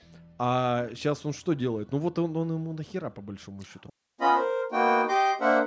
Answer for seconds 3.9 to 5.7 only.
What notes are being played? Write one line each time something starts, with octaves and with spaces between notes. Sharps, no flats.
B3 C#4 F4 D#5 B5
A#4 C5
A#3 B3 D#4 F#4 G5
G4 D#5 C6 D6
A#3 D4 A#4 C5 E5 F#5